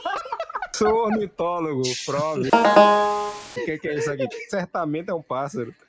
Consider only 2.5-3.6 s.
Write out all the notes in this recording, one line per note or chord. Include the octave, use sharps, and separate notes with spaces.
A#3
G#3
G#3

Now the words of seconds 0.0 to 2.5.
Sou ornitólogo, prove.